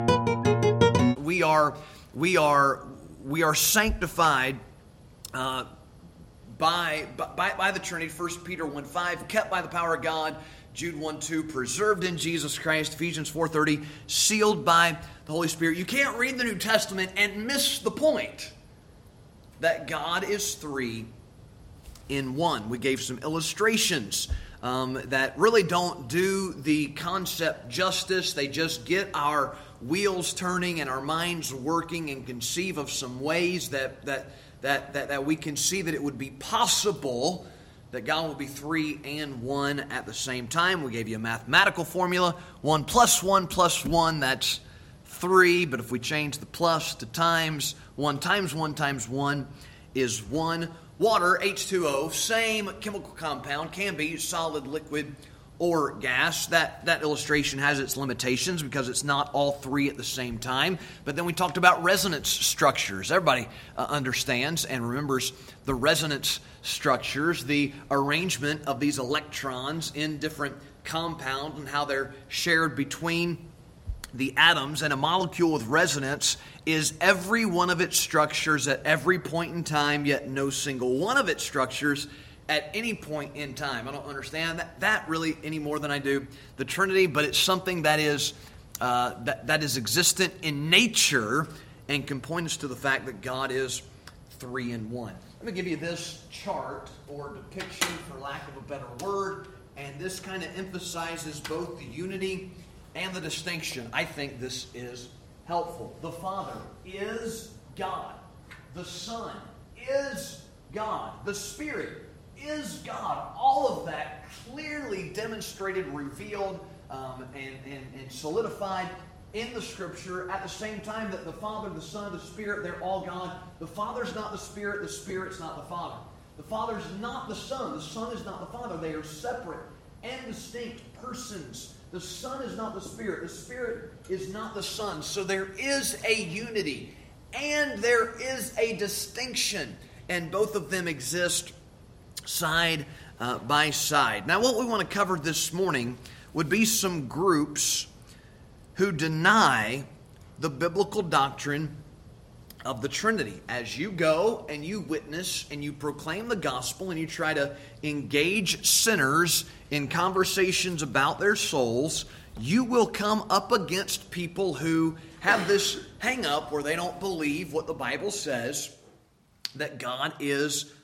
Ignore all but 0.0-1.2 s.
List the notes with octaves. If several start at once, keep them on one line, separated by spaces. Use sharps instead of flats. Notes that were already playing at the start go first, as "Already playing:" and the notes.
Already playing: A#2
B4
A#4
A#2 G#4
G#4
A#4
B4
B2 C#5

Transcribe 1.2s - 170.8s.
we are, we are, we are sanctified uh, by, by, by the Trinity, 1 Peter 1 5, kept by the power of God. Jude 1 2, preserved in Jesus Christ, Ephesians 4.30, sealed by the Holy Spirit. You can't read the New Testament and miss the point that God is three in one. We gave some illustrations um, that really don't do the concept justice. They just get our wheels turning and our minds working and conceive of some ways that, that, that, that, that we can see that it would be possible that God will be three and one at the same time. We gave you a mathematical formula one plus one plus one, that's three. But if we change the plus to times, one times one times one is one. Water, H2O, same chemical compound, can be solid, liquid, or gas. That, that illustration has its limitations because it's not all three at the same time. But then we talked about resonance structures. Everybody uh, understands and remembers the resonance structures, the arrangement of these electrons in different compounds and how they're shared between the atoms, and a molecule with resonance is every one of its structures at every point in time, yet no single one of its structures at any point in time. I don't understand that, that really any more than I do the Trinity, but it's something that is, uh, that, that is existent in nature and can point us to the fact that God is three in one. Let me give you this chart or depiction, for lack of a better word, and this kind of emphasizes both the unity and the distinction, I think this is helpful. The Father is God, the Son is God, the Spirit is God. All of that clearly demonstrated, revealed, um, and, and, and solidified in the scripture at the same time that the Father, the Son, the Spirit, they're all God. The Father's not the Spirit, the Spirit's not the Father. The Father's not the Son, the Son is not the Father. They are separate and distinct persons. The Son is not the Spirit, the Spirit is not the Son. So there is a unity and there is a distinction, and both of them exist side uh, by side. Now, what we want to cover this morning would be some groups who deny the biblical doctrine of the Trinity. As you go and you witness and you proclaim the gospel and you try to engage sinners in conversations about their souls, you will come up against people who have this hang up where they don't believe what the Bible says that God is